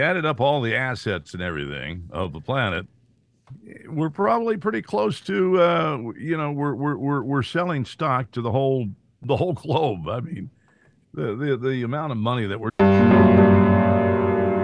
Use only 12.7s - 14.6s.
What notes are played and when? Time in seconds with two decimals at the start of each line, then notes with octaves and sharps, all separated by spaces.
12.79 G2
12.99 A#2
13.11 F#2
13.18 G2
13.38 G2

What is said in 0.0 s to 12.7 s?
added up all the assets and everything of the planet, we're probably pretty close to. Uh, you know, we're we're we're we're selling stock to the whole the whole globe. I mean. The, the the amount of money that we're